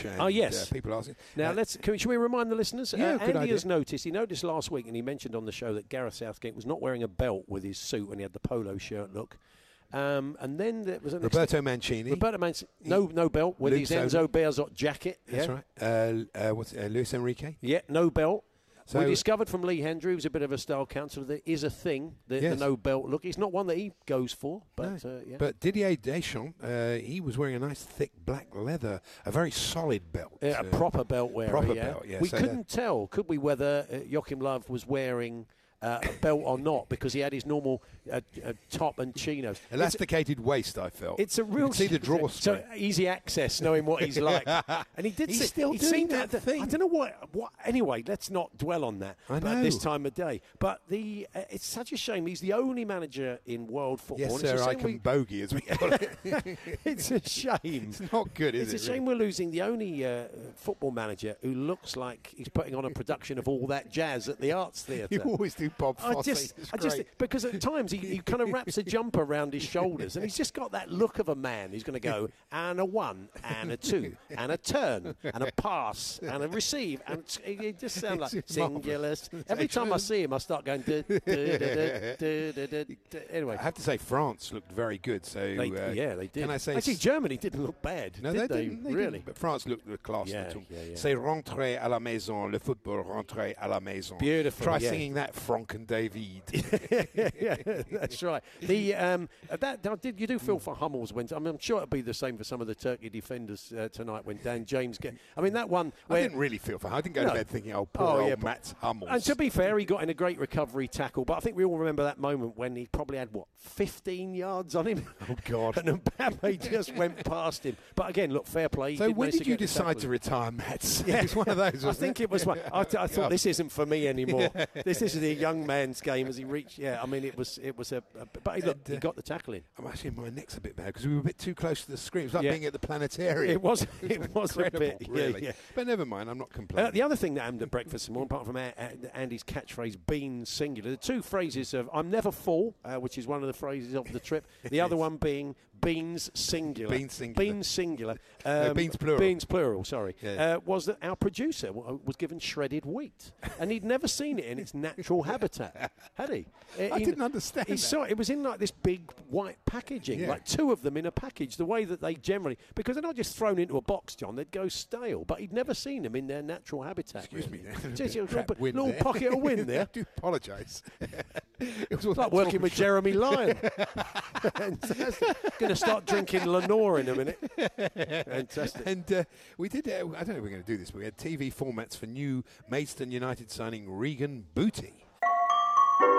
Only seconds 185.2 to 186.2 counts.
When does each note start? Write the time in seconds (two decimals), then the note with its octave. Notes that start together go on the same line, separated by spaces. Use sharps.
185.22 F5 C#6
185.50 D6
185.77 C#6
186.00 C#4 E4 F4 G4 B4 D5